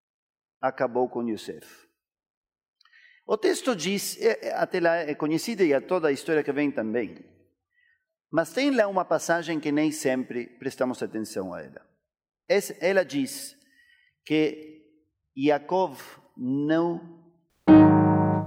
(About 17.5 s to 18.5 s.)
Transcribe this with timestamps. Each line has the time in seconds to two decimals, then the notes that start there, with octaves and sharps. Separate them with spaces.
17.67 G#2 D#3 F#3 D#4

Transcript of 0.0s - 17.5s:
acabou com Yosef. O texto diz, até lá é conhecida e a toda a história que vem também, mas tem lá uma passagem que nem sempre prestamos atenção a ela. Ela diz que Yaakov não